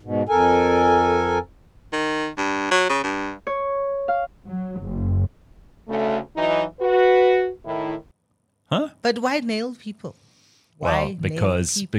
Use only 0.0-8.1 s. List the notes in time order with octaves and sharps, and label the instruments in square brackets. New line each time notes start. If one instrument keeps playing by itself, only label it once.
[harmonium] G#2 B2
F2 A4 A#4 G#5
[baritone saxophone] D#3
G2
F#3
C#3
G2
[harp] C#5
F5
[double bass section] F#3
F#1
[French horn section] D2 C#3 A3
E3 F#3 D#4
F#4 B4
A2 D#3 E4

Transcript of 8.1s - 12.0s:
Huh? But why nail people? Why well, because people?